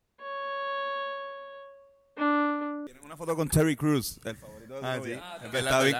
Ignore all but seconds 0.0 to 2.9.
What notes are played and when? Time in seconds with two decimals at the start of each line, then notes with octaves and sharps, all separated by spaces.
0.21 C#5
2.17 D4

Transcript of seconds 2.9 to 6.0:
una foto con Terry Cruz, el favorito de Ah, sí. Ah, es está verdad, bien verdad.